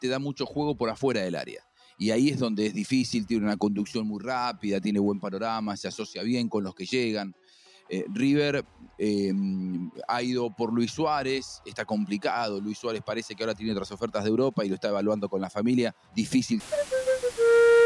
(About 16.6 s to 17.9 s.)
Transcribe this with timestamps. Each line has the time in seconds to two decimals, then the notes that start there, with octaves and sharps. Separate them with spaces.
16.72 D#5
16.76 D5
16.91 C5
17.07 C5
17.23 B4
17.37 A#4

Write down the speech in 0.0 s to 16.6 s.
te da mucho juego por afuera del área. Y ahí es donde es difícil, tiene una conducción muy rápida, tiene buen panorama, se asocia bien con los que llegan. Eh, River em, ha ido por Luis Suárez, está complicado. Luis Suárez parece que ahora tiene otras ofertas de Europa y lo está evaluando con la familia. Difícil